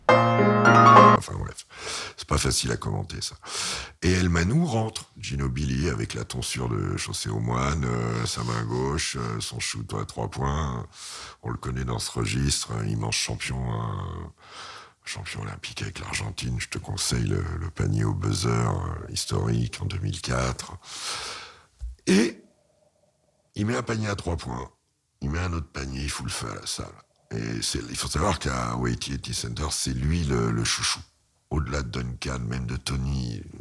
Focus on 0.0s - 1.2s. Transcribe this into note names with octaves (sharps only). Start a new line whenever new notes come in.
A#2 C5 C6
G#3
A#2 F6
D#6
C#6
G#3 C5 C6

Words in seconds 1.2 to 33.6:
Enfin bref, c'est pas facile à commenter ça. Et Elmanou rentre, Ginobili avec la tonsure de Chaussée au moine, euh, sa main gauche, euh, son shoot à trois points. On le connaît dans ce registre, immense champion, champion olympique avec l'Argentine. Je te conseille le, panier au buzzer euh, historique en 2004. Et il met un panier à trois points. Il met un autre panier, il fout le feu à la salle. Et il faut savoir qu'à AT&T Center, c'est lui le, chouchou. Au-delà de Duncan, même de Tony,